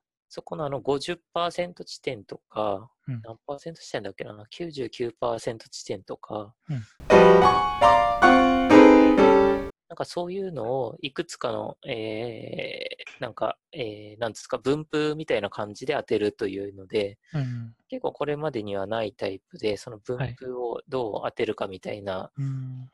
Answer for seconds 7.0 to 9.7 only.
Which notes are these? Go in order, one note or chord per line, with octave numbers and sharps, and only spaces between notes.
F3 G3 F#4 B4 D#5
F#5 G#5 C#6
D5 F5 A#5 C6 D6
C4 F4 F#5 C#6 F#6
C4 D#4 G#4 A4 B4
G3 C#4 A4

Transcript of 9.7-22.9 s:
なんかそういうのをいくつかの、えー、なんか、えー、なんですか、分布みたいな感じで当てるというので、うん。結構これまでにはないタイプで、その分布をどう当てるかみたいな、うん。